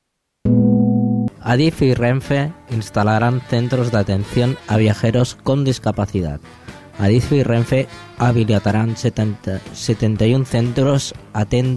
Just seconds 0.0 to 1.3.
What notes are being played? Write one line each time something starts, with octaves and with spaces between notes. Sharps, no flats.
A#2 G#3 B3